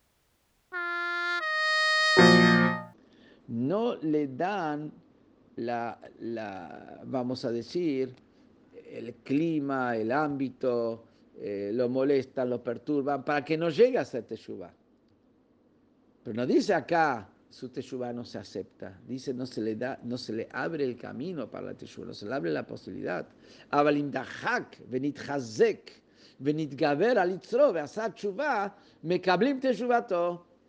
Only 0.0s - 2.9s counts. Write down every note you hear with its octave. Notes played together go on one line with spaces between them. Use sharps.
F4
D#5
A#2 F3 F#3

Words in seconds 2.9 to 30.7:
No le dan la, la vamos a decir, el clima, el ámbito, eh, lo molestan, lo perturban, para que no llegue a ser teshuva. Pero no dice acá, su teshuva no se acepta. Dice, no se le da, no se le abre el camino para la teshuva, no se le abre la posibilidad. venit hazek, venit gaber mekablim teshuvato.